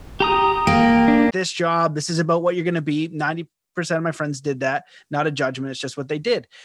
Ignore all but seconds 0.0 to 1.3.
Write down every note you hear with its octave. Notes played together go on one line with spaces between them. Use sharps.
G4 A#5 D#6
A#3 G5
D4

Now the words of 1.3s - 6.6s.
this job this is about what you're going to be. 90 percent of my friends did that. Not a judgment it's just what they did.